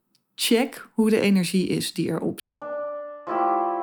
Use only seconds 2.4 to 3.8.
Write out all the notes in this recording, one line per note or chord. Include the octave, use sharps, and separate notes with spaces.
D4
F3 A3 E4 G4